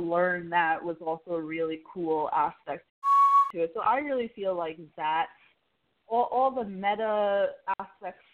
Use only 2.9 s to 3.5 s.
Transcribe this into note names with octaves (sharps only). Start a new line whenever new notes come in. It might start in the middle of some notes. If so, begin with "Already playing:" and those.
C#6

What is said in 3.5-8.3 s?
to it. So I really feel like that all, all the meta aspects